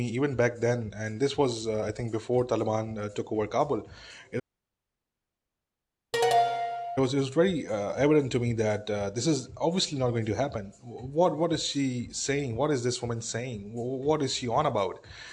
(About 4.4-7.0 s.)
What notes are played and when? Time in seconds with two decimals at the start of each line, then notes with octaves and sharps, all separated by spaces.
6.14 A#4
6.22 F#5
6.31 F5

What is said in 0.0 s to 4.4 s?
me even back then. And this was uh, I think before Taliban uh, took over Kabul. It